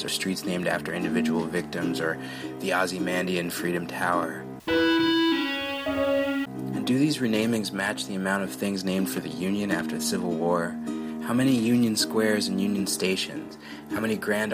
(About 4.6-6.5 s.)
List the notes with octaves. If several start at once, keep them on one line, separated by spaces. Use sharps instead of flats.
E4 B4
E4
C#4
D#5
C#5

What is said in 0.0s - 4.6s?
or streets named after individual victims, or the Ozymandian Freedom Tower.